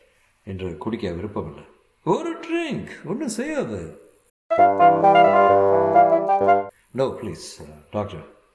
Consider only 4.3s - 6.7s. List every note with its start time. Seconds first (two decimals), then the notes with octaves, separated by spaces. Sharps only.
4.50 E5
4.57 G2 F4 F5
4.80 E3 F4 F5
5.02 G3 G5
5.13 F5
5.23 G2 E5
5.33 F4 F5
5.49 G2
5.72 E3
5.94 G3 F4 F5
6.11 E4 E5
6.17 G3
6.29 G4 G5
6.40 G2
6.46 F4 F5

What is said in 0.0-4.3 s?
என்று குடிக்க விருப்பமில்லை. ஒரு ட்ரிங்க் ஒன்றும் செய்யாது.